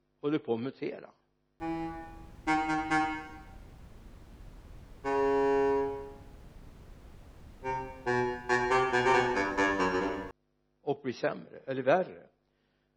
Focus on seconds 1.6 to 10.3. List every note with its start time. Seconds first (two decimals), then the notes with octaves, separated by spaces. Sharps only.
1.61 E3
2.47 D#3
2.68 D#3
2.90 D#3
5.05 C#3
7.64 C3
8.06 B2
8.49 B2
8.70 C3
8.93 B2
9.05 C3
9.13 B2
9.35 G2
9.57 G2
9.79 F#2
9.93 F#2
10.00 G2